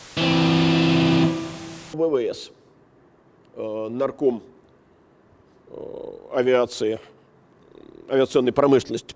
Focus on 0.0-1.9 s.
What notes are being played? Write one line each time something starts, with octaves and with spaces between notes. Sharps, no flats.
E3 C4